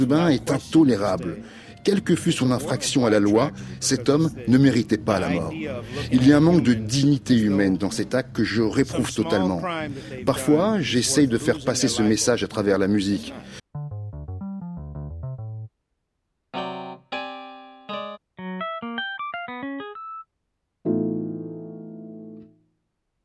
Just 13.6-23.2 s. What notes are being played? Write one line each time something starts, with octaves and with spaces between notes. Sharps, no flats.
D3
G#2
D2
F#2
G3
F3
D2
D2
E2
C3
A2
C3 F#3 D5 G5
C4 G4 D5 G#5
G#3 D5
F#3
E5
A#3
G5
D6
F5
B3
C#4
G#4
E6
A2 E3 A3 B3 D#4 F4